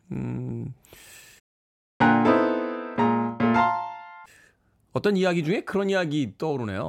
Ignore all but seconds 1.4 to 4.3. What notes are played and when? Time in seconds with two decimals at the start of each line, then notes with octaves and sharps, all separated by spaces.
2.00 A#2 D3 G5 G#5 A#5 F#6
2.25 B3 C4 D#4 E4 A4
2.98 A#2 G#3 A#5
3.40 A#2 A3
3.54 F5 A5 A#5 C6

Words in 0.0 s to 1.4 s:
음,